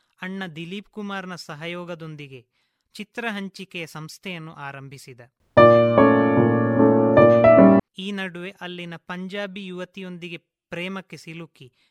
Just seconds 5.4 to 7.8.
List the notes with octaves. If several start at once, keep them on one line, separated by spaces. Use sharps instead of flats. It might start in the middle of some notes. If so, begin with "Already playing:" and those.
A#2 D5
A3 C#4 C#5
A#2
A3 C#4
A#2 D5
E5
G3 C#4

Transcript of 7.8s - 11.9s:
ಈ ನಡುವೆ ಅಲ್ಲಿನ ಪಂಜಾಬಿ ಯುವತಿಯೊಂದಿಗೆ ಪ್ರೇಮಕ್ಕೆ ಸಿಲುಕಿ